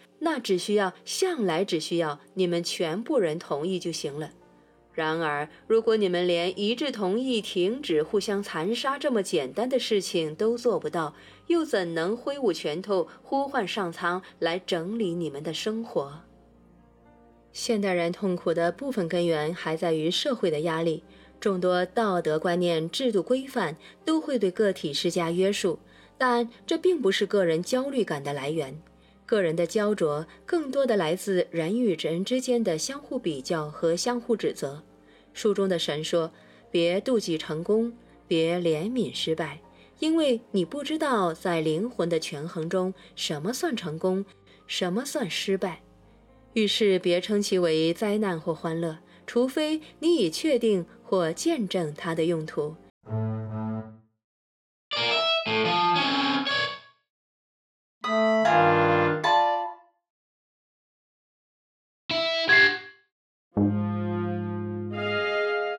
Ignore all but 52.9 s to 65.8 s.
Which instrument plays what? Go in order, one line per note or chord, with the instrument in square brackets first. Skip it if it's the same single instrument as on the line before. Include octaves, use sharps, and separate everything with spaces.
[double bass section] A2
A2
[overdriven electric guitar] A#4 D5
E5
A2
F3
C4 C#4
C#5 D5
[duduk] A3 [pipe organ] B5 [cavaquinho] D#6
[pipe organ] G2 D4 F4 [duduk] D#3 [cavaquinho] F5 G#5 A#5
[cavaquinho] F4 A5 B5 [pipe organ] D5
[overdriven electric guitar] E4 E5
[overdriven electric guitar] G4 F#5 [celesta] G#6 C7
[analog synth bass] G#2 [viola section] F3
[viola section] G#4 D#5 F5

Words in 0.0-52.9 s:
那只需要向来只需要你们全部人同意就行了。”然而，如果你们连一致同意停止互相残杀这么简单的事情都做不到，又怎能挥舞拳头呼唤上苍来整理你们的生活？现代人痛苦的部分根源还在于社会的压力，众多道德观念、制度规范都会对个体施加约束，但这并不是个人焦虑感的来源。个人的焦灼更多的来自人与人之间的相互比较和相互指责。书中的神说：“别妒忌成功，别怜悯失败，因为你不知道在灵魂的权衡中什么算成功，什么算失败。于是别称其为灾难或欢乐，除非你已确定或见证它的用途。